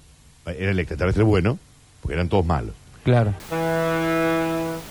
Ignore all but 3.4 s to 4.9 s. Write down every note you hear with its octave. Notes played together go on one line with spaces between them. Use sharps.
E3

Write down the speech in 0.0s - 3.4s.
era el extraterrestre bueno, porque eran todos malos. Claro.